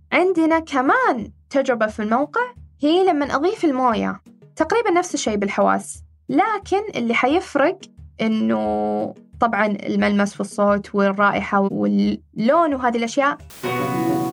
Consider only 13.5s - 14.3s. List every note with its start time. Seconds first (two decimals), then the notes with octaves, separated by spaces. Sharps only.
13.63 B2 B3 F#4 C#5
13.79 C#3
13.93 E3
14.08 C#3